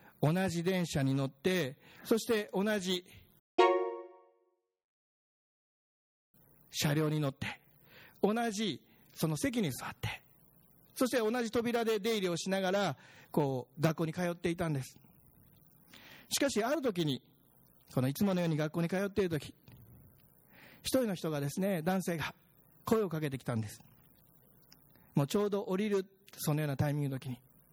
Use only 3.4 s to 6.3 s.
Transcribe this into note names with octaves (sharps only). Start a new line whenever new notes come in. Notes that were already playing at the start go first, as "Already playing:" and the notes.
F4 F#4 A#4 C#5 A#5 C#6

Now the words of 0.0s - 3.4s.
同じ電車に乗って、そして同じ